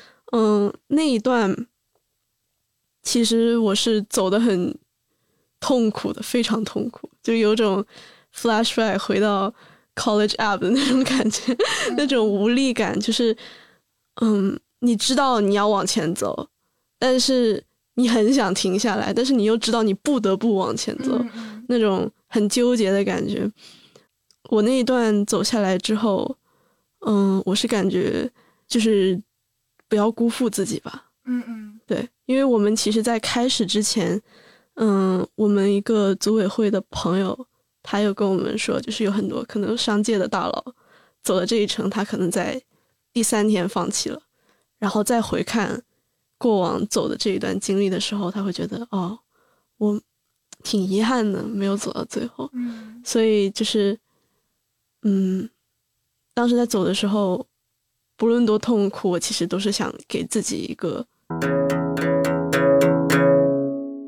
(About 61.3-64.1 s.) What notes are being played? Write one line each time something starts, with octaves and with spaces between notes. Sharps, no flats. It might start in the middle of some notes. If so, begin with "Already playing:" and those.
Already playing: E2
C#3 E3
E2
C#3 E3
E2
C#3 E3
E2
C#3 E3